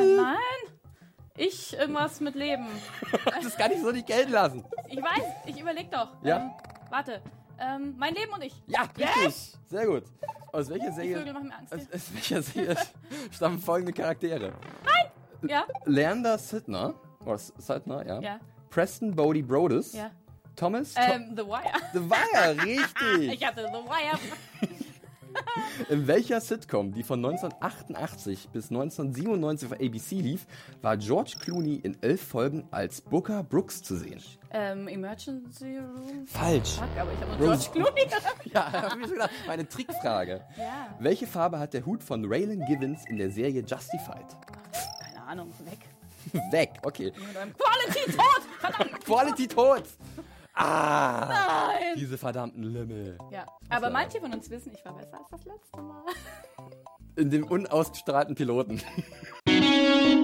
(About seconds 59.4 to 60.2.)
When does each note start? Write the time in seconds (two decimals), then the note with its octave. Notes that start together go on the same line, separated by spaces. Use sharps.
59.47 F#3 C4 D#4
59.62 C#4
60.05 C4 D#4